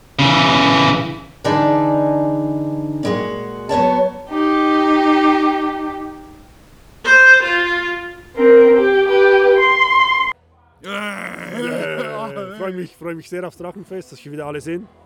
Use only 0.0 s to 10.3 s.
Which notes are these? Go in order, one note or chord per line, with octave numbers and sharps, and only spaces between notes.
C#3 E3
D3 E3 D4 D#4 G#4 A5
A#2 G#3 F#4
F#3 B3 C#5 A5
D#4 G4
C5
F4
C4 A#4
G4
G4 B4
C6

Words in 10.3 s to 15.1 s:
Äh, freue mich, freu mich sehr aufs Drachenfest, dass wir wieder alle sehen.